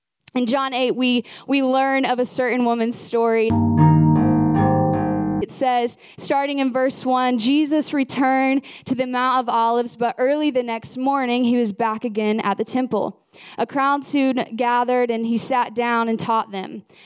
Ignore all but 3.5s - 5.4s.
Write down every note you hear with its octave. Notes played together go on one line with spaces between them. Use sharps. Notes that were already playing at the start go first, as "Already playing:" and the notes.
Already playing: G2 D#3 A#3 D#4
D#3 A#3 D#4
G#1
G#2 G3 C4
G#1